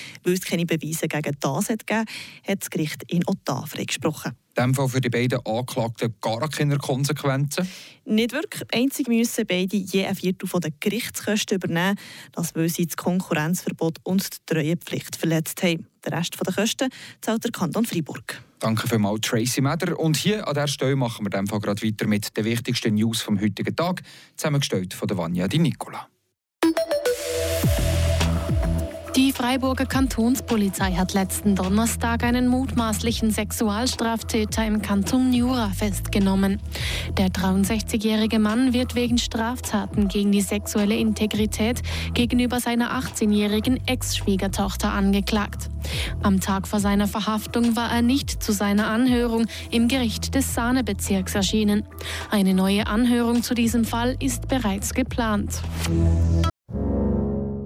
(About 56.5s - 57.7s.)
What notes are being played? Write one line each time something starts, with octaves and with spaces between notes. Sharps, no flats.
F#1 C#2